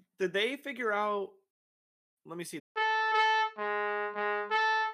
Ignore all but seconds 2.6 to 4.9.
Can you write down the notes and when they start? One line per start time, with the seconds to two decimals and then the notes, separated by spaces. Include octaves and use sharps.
2.76 A4
3.14 A4
3.58 G#3
4.15 G#3
4.51 A4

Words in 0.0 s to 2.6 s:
Did they figure out? Let me see.